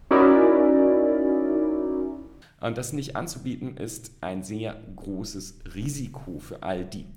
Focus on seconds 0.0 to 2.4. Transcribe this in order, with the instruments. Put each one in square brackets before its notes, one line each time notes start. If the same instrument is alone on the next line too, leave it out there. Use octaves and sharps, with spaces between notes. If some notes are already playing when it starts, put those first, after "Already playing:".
[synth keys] C#4 D#4 E4 F#4 A#4 D5